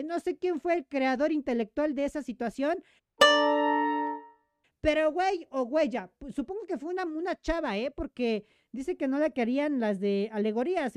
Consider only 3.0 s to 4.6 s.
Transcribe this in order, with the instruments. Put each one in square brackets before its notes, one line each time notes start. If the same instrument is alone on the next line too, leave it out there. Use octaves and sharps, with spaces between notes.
[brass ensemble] D4 A4 A#5 [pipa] D5